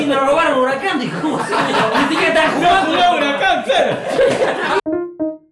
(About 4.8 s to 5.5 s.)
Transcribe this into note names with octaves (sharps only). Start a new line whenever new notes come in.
D#4
F4
D#4